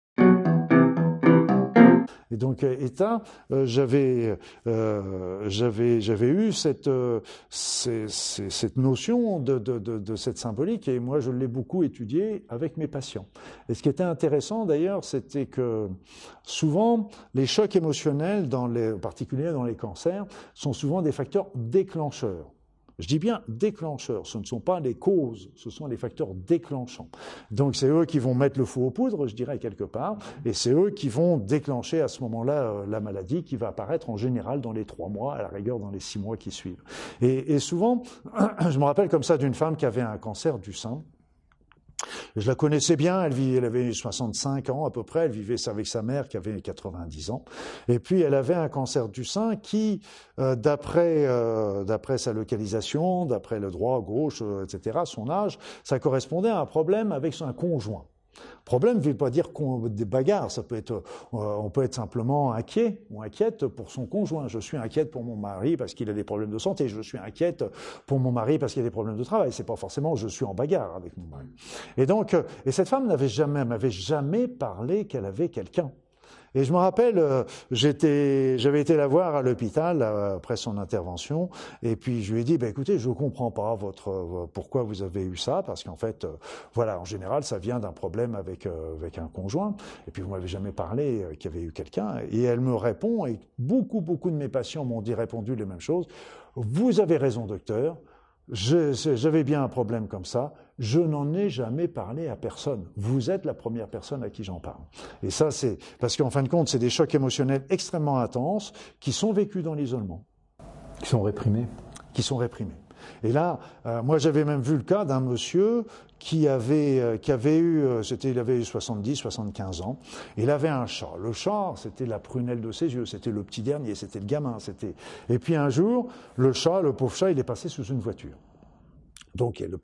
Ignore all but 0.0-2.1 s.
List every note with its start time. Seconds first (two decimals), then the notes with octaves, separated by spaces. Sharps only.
0.18 B2 F#3
0.45 E2
0.71 C3 E3
0.97 E2
1.23 C3 E3
1.49 C2
1.76 C3 F3 A#3